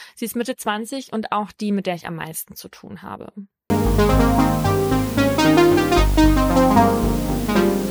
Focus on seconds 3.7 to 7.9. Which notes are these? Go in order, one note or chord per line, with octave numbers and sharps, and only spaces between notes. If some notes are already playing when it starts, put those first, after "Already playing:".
Already playing: G2 D#3 G#3 A#3
G#1
G#3
G#1 C4
A#3
D#3 C4
G2 G4
G#1 C4
G#1 C#4
D#4
D#3
F4
G2
G4
F4
G1 D#4
D#4
G1
C4
F3
C4
G#3
G2 A#3
G1
G1
G#3
F3 G3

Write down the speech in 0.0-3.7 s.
Sie ist Mitte 20 und auch die, mit der ich am meisten zu tun habe.